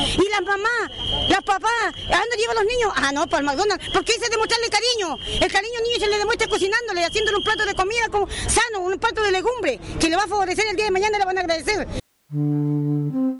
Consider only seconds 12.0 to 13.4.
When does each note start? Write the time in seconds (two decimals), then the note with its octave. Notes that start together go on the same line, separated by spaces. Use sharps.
12.30 D3
13.11 C4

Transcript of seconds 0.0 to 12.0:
Y las mamás, las papás, ¿a dónde llevan los niños? Ah, no, para el McDonald's. Porque ese es demostrarle cariño. El cariño al niño se le demuestra cocinándole, haciéndole un plato de comida como sano, un plato de legumbre, que le va a favorecer el día de mañana y le van a agradecer.